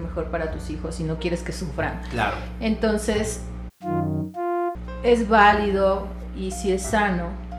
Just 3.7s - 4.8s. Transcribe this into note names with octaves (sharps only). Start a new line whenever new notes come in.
F#2 D#3 F4
F4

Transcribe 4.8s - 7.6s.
es válido y si es sano,